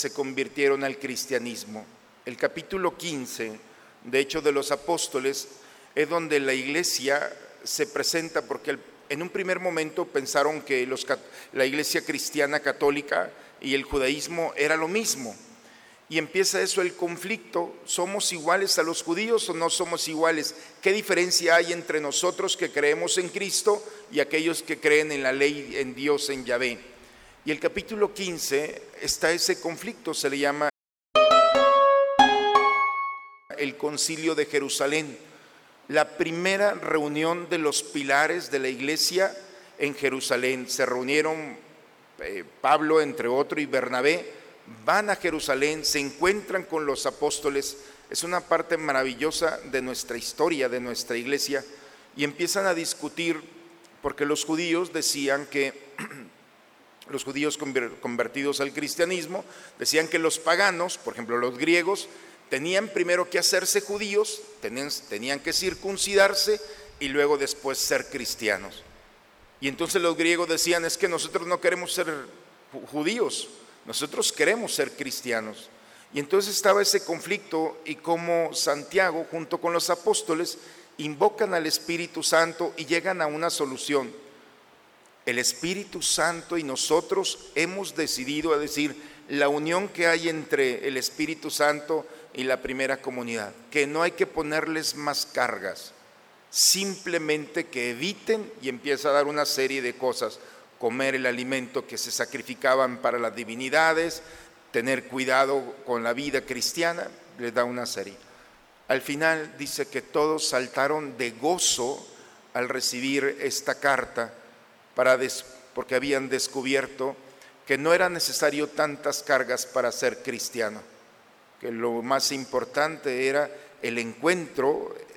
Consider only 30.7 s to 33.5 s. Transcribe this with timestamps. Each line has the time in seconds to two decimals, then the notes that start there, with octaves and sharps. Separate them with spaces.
31.15 D#5
31.31 E5
31.55 C#5
32.19 G#4
32.55 C#6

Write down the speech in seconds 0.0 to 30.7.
se convirtieron al cristianismo. El capítulo 15, de hecho, de los apóstoles, es donde la iglesia se presenta, porque en un primer momento pensaron que la iglesia cristiana católica y el judaísmo era lo mismo. Y empieza eso el conflicto, ¿somos iguales a los judíos o no somos iguales? ¿Qué diferencia hay entre nosotros que creemos en Cristo y aquellos que creen en la ley, en Dios, en Yahvé? Y el capítulo 15 está ese conflicto, se le llama